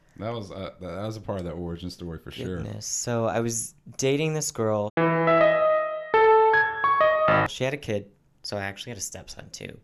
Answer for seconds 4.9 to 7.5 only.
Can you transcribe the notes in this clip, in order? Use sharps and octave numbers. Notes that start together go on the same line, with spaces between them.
E3
E5
D#5
A4
G#6
C#6
D#5
G#1